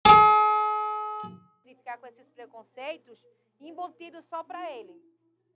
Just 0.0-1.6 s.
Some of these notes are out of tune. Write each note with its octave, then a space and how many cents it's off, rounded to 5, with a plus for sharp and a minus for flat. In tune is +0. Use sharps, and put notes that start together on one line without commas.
G#4 +40 D6 +0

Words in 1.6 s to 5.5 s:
e ficar com esses preconceitos embutidos só para ele.